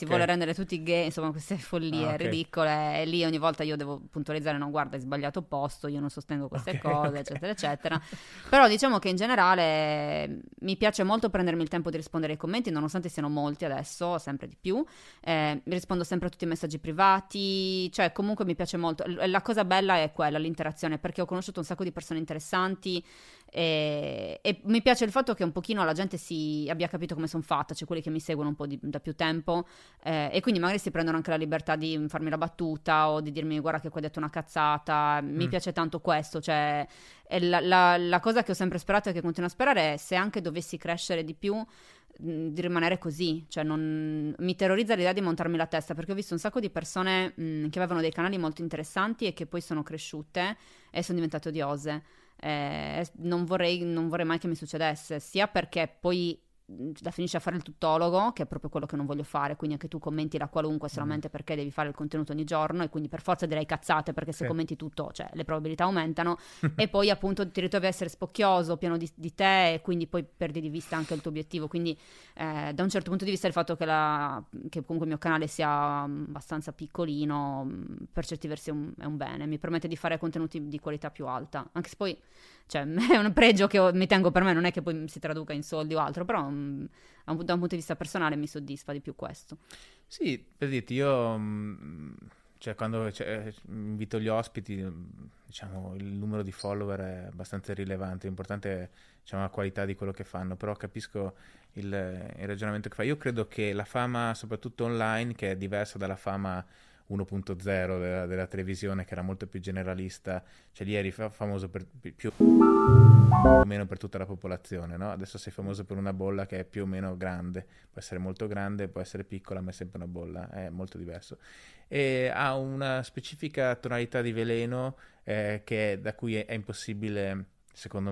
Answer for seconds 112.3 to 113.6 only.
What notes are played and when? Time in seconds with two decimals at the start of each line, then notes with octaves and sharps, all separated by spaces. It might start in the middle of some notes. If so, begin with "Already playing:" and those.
112.40 A3 B3 E4 G#4
112.60 G4 A5 D6 E6 F6
112.87 E2 A2 C3
113.17 G3
113.31 F#5 A5 C6 C#6
113.44 B1 C4 G4 C5 E5 F#6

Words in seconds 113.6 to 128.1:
o meno per tutta la popolazione, no? adesso sei famoso per una bolla che è più o meno grande, può essere molto grande, può essere piccola, ma è sempre una bolla, è molto diverso. E ha una specifica tonalità di veleno eh, che, da cui è, è impossibile, secondo